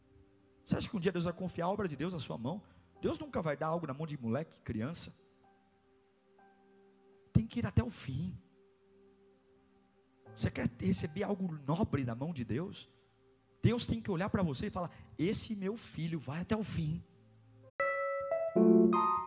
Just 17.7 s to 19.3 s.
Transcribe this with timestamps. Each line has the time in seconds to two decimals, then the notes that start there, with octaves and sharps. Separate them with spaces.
17.80 C#5 E6 B6
18.31 E5
18.56 F#3 G#3 A3 F4 F#4
18.93 A5 A#5 C6 D#6